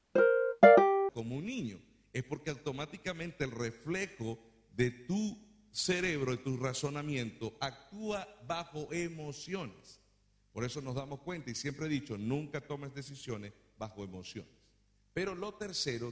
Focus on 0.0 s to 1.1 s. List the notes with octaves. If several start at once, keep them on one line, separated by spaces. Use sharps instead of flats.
A#4 C5
A#4 D5 F5
G4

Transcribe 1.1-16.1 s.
como un niño. Es porque automáticamente el reflejo de tu cerebro, de tu razonamiento, actúa bajo emociones. Por eso nos damos cuenta, y siempre he dicho, nunca tomes decisiones bajo emociones. Pero lo tercero